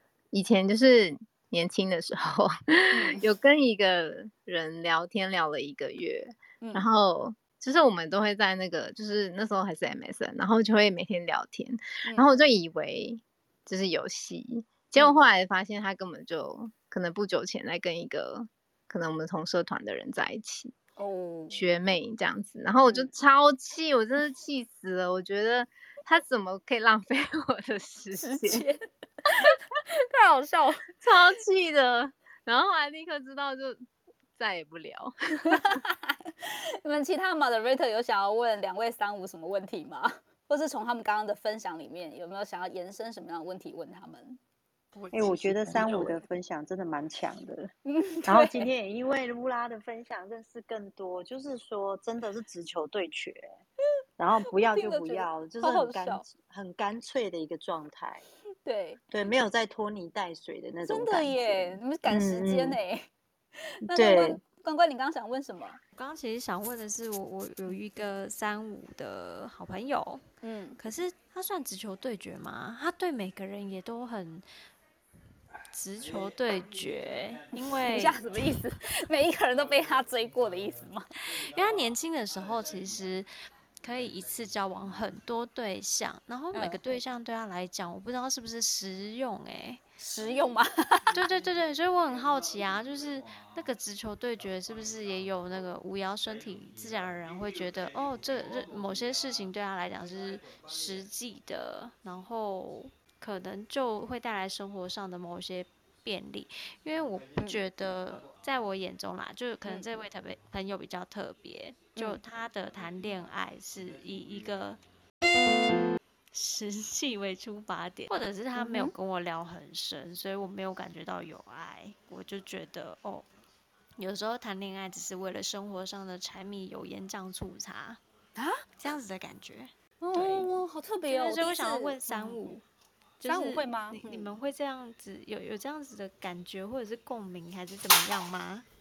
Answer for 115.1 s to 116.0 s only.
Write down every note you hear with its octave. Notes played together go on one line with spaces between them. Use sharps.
F4 F5
B3
A3
F3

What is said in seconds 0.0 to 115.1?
以前就是年轻的时候，有跟一个人聊天聊了一个月，嗯、然后就是我们都会在那个，就是那时候还是 MSN，然后就会每天聊天，然后我就以为就是游戏。结果后来发现，他根本就可能不久前在跟一个可能我们同社团的人在一起哦，学妹这样子，然后我就超气，我真是气死了。我觉得他怎么可以浪费我的时间？太好笑了， 超气的。然后后来立刻知道，就再也不聊。你们其他 moderator 有想要问两位三五什么问题吗？或是从他们刚刚的分享里面，有没有想要延伸什么样的问题问他们？哎、欸，我觉得三五的分享真的蛮强的，然后今天也因为乌拉的分享认识更多，就是说真的是直球对决，然后不要就不要，就是很干很干脆的一个状态。对对，没有在拖泥带水的那种。真的耶，你们赶时间呢？嗯、对，关关，你刚刚想问什么？我刚刚其实想问的是，我我有一个三五的好朋友，嗯，可是他算直球对决吗？他对每个人也都很。直球对决，因 为一下什么意思？每一个人都被他追过的意思吗？因为他年轻的时候其实可以一次交往很多对象，然后每个对象对他来讲，我不知道是不是实用哎、欸，实用吗？对对对对，所以我很好奇啊，就是那个直球对决是不是也有那个五爻身体自然而然会觉得哦，这这某些事情对他来讲是实际的，然后。可能就会带来生活上的某些便利，因为我不觉得，在我眼中啦，就可能这位特别朋友比较特别，就他的谈恋爱是以一个